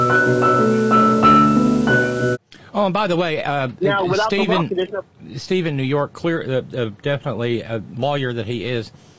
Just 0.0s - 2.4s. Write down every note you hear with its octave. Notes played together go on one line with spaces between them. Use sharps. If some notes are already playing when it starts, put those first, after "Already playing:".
Already playing: B2 E6
F#6
B2
E6
A3
A3 E6
D2 E6
B3
B2 F#6
B2